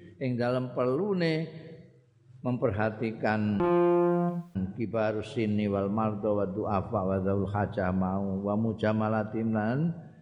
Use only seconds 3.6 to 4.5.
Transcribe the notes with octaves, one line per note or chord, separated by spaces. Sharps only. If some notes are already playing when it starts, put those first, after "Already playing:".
Already playing: F3